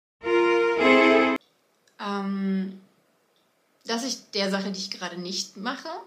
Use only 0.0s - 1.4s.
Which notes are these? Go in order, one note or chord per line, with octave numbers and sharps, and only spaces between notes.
F4 A#4
C4 E4 G#4 A4